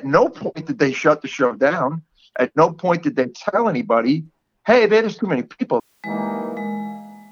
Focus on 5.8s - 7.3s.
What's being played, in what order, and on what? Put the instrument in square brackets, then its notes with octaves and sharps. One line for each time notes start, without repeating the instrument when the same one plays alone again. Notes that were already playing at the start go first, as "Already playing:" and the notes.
[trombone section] E3 G3 A#3 D#4 [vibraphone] G#3
[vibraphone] G#3